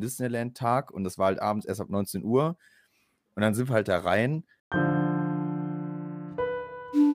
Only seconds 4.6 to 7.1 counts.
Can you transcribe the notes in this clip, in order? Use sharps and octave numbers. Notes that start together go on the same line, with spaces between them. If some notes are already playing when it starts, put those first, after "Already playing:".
D3 F3 G6
B4
D4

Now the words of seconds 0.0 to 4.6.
Disneyland-Tag und das war halt abends erst ab 19 Uhr. Und dann sind wir halt da rein